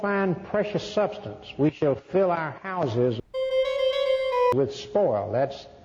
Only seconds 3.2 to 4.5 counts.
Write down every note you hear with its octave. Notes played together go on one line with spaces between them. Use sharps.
C5
C5
C#5
C5
C#5
C5
B4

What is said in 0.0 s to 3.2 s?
find precious substance. We shall fill our houses